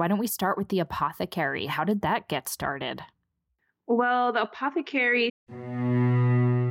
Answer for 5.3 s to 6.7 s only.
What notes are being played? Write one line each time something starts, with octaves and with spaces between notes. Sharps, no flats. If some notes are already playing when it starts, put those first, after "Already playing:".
B2